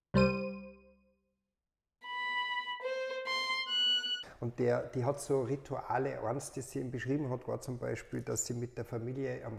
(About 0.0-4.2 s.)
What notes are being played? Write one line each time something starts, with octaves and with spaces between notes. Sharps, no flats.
C2 G3 C5 D#7
B5
C5
C6
F#6